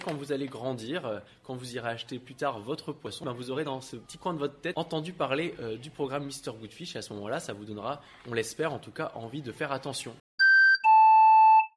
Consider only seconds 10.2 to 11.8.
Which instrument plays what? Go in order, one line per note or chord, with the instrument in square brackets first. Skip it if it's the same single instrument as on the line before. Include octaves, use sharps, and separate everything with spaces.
[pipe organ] G6
A5